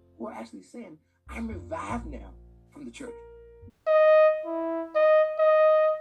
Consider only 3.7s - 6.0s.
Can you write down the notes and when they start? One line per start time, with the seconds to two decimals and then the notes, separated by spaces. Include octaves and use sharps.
3.87 D#5
4.45 E4
4.95 D#5
5.38 D#5